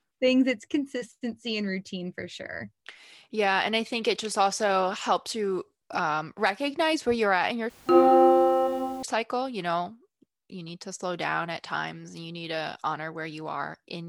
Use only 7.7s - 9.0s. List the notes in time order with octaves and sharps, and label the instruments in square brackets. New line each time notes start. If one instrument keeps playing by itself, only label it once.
[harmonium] C4 [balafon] F4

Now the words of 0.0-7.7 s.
things, it's consistency and routine for sure. Yeah. And I think it just also helps you um, recognize where you're at in your